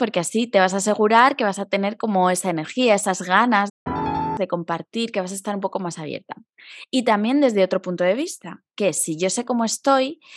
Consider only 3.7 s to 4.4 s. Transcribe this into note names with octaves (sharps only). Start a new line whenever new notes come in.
E1 E2 C#3 E3 B5
A5
G#5
A5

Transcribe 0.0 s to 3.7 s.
Porque así te vas a asegurar que vas a tener como esa energía, esas ganas